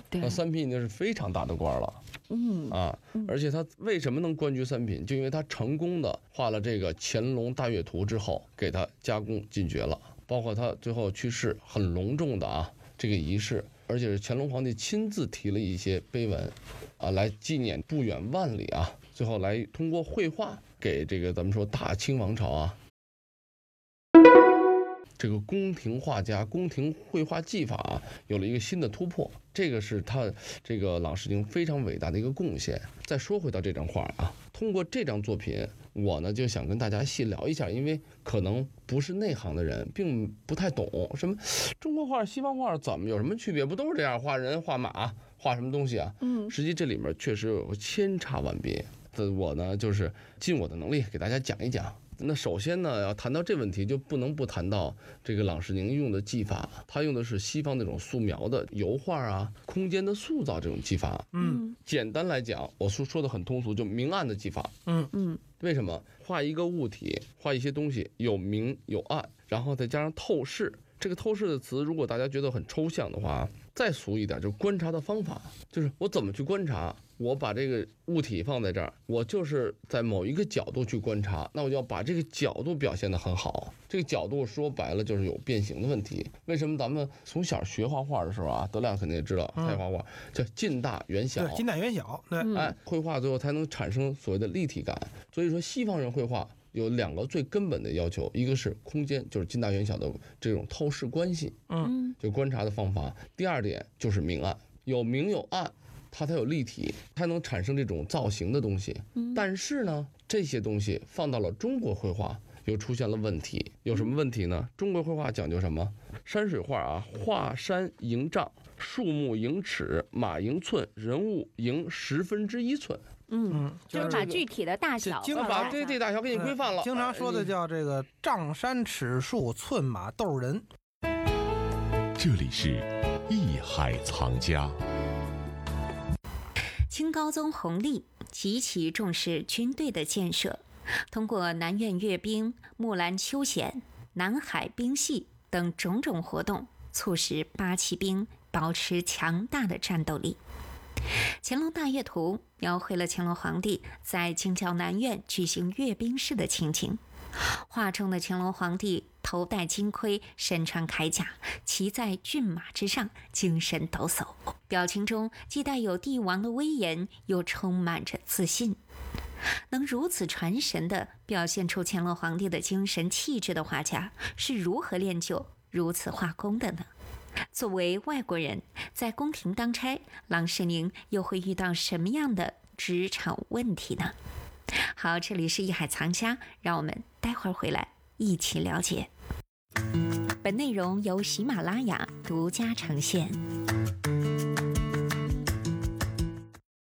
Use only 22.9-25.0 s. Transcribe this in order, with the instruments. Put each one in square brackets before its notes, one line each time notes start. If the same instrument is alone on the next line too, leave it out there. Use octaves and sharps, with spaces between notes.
[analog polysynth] E4
B4
F#4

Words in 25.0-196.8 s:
这个宫廷画家、宫廷绘画技法啊，有了一个新的突破，这个是他这个郎世宁非常伟大的一个贡献。再说回到这张画啊，通过这张作品，我呢就想跟大家细聊一下，因为可能不是内行的人，并不太懂什么中国画、西方画怎么有什么区别？不都是这样画人、画马、画什么东西啊？嗯，实际这里面确实有千差万别。这我呢，就是尽我的能力给大家讲一讲。那首先呢，要谈到这问题，就不能不谈到这个朗世宁用的技法。他用的是西方那种素描的油画啊，空间的塑造这种技法。嗯简单来讲，我说说的很通俗，就明暗的技法。嗯嗯，为什么画一个物体，画一些东西有明有暗，然后再加上透视。这个透视的词，如果大家觉得很抽象的话，再俗一点，就是观察的方法，就是我怎么去观察。我把这个物体放在这儿，我就是在某一个角度去观察，那我就要把这个角度表现得很好。这个角度说白了就是有变形的问题。为什么咱们从小学画画的时候啊，德亮肯定也知道，他也画画叫近大远小，，近大远小，对，嗯哎，绘画最后才能产生所谓的立体感。所以说，西方人绘画有两个最根本的要求，一个是空间，就是近大远小的这种透视关系，嗯，就观察的方法；第二点就是明暗，有明有暗，它才有立体，才能产生这种造型的东西。但是呢，这些东西放到了中国绘画。又出现了问题，有什么问题呢？中国绘画讲究什么？山水画啊，画山迎丈，树木迎尺，马迎寸，人物迎十分之一寸。嗯，就是把具体的大小经把这这大小给你规范了。经常说的哎叫这个丈山尺树，寸马斗人。这里是艺海藏家。清高宗弘历极其重视军队的建设，通过南苑阅兵、木兰秋显、南海兵系等种种活动，促使八旗兵保持强大的战斗力。《乾隆大阅图》描绘了乾隆皇帝在京郊南苑举行阅兵式的情景。画中的乾隆皇帝头戴金盔，身穿铠甲，骑在骏马之上，精神抖擞，表情中既带有帝王的威严，又充满着自信。能如此传神地表现出乾隆皇帝的精神气质的画家，是如何练就如此画工的呢？作为外国人，在宫廷当差，郎世宁又会遇到什么样的职场问题呢？好，这里是艺海藏家，让我们待会儿回来一起了解。本内容由喜马拉雅独家呈现。